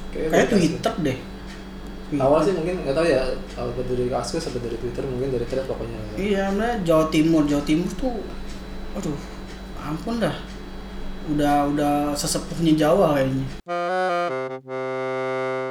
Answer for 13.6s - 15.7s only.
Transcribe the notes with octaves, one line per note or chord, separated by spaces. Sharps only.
F3
F#3
F3
C3
C3
C3